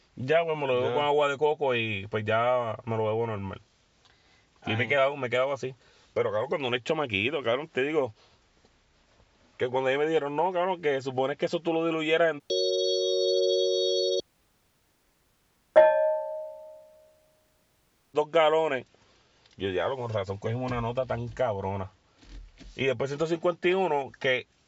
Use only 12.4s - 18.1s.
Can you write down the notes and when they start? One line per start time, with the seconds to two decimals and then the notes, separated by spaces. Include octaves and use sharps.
12.50 F#4 A#4 C#5
15.76 C#5 D#5 A5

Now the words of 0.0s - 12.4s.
Ya, pues me lo bebo con agua de coco y pues ya me lo bebo normal. Y me he quedado, me he quedado así. Pero claro, cuando uno es chamaquito, cabrón, te digo, que cuando ellos me dijeron, no, cabrón, que supones que eso tú lo diluyeras en